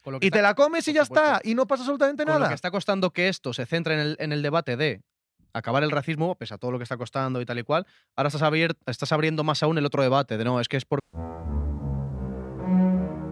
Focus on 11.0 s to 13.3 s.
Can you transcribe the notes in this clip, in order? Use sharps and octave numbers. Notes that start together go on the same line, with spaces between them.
E2
D2
C#2
C2
F#3
D#2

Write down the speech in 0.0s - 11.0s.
Y está- te la comes y ya está. Y no pasa absolutamente con lo nada. que está costando que esto se centre en el, en el debate de acabar el racismo, pese a todo lo que está costando y tal y cual, ahora estás, abier- estás abriendo más aún el otro debate de no, es que es por